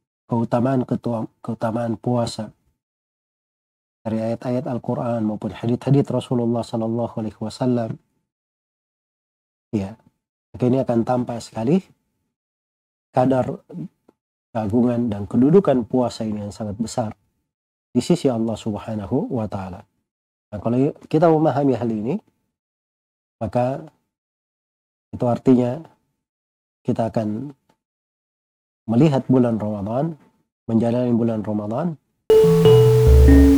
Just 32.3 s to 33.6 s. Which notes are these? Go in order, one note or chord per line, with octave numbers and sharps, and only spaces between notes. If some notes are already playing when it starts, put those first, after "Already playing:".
Already playing: A4
E3
B2 A4
B2
C#2
C#4